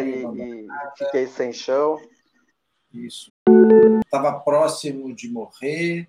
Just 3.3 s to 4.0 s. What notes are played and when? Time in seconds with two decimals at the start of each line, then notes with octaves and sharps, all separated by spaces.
3.47 A3 F#4
3.70 A4
3.83 A3